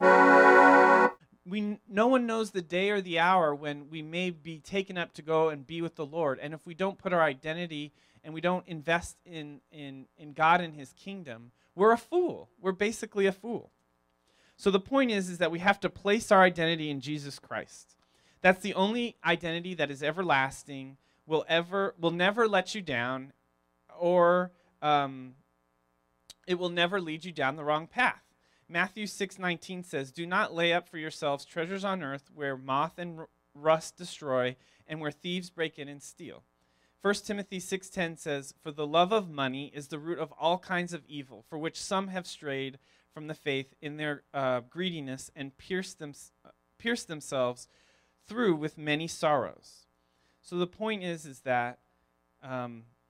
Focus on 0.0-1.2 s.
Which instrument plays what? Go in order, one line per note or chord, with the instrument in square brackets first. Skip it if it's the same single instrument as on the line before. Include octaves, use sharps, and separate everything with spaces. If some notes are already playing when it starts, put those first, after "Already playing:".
[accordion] F#3 A3 C#4 F#4 B4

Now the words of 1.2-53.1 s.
We no one knows the day or the hour when we may be taken up to go and be with the Lord. And if we don't put our identity and we don't invest in in in God and his kingdom, we're a fool. We're basically a fool. So the point is is that we have to place our identity in Jesus Christ. That's the only identity that is everlasting, will ever will never let you down or um, it will never lead you down the wrong path. Matthew 6:19 says, "Do not lay up for yourselves treasures on earth where moth and rust destroy and where thieves break in and steal." 1 Timothy 6:10 says, "For the love of money is the root of all kinds of evil, for which some have strayed from the faith in their uh, greediness and pierced, them, pierced themselves through with many sorrows." So the point is, is that um,